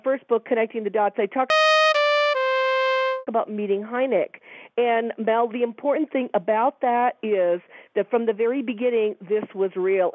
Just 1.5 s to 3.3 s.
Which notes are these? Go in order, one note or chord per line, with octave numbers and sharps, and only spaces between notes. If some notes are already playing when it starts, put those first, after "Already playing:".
Already playing: D#5
D5
C5